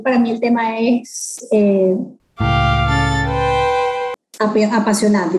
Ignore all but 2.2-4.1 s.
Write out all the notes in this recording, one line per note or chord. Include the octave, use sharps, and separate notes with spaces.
C#2 A2 G4 F5 D6
C#3 A4 A6
B4 C5 G5